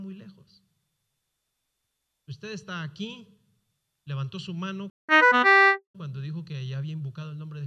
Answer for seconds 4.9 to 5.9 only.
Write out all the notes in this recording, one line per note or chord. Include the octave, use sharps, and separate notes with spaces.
D#4
B4
B3
G4